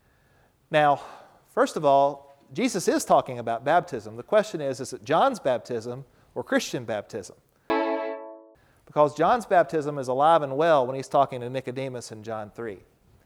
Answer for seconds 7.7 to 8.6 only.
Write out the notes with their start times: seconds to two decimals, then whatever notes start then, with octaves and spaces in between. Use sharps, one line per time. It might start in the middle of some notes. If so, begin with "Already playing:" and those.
Already playing: C#4 E4 A4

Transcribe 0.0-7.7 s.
Now, first of all, Jesus is talking about baptism. The question is is it John's baptism or Christian baptism?